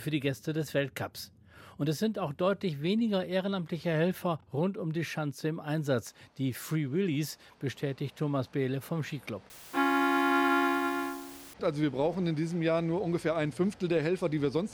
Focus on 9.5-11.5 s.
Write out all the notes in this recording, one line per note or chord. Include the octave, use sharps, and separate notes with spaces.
C#4 F4